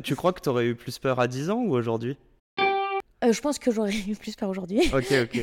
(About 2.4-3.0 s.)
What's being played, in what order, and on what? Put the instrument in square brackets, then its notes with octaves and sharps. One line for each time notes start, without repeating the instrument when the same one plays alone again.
[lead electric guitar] G4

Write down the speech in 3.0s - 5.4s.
Euh, je pense que j'aurais eu plus peur aujourd'hui. Ok, ok.